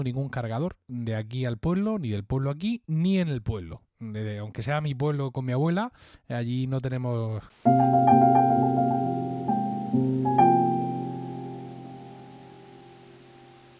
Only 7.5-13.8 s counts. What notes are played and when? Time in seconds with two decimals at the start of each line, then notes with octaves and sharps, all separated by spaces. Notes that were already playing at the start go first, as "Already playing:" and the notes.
7.65 C3 F5
7.79 G5
7.93 F5
8.07 C3 G5
8.21 F5
8.35 G5
8.50 F5
8.56 C3
8.62 G5
8.77 F5
8.91 G5
9.02 F3 F5
9.48 G#3 G5
9.93 C3
10.25 G#5
10.38 F3 G5